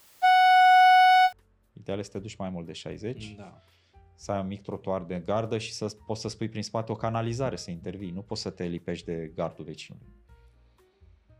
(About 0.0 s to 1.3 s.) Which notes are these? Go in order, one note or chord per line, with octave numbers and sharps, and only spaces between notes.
F#5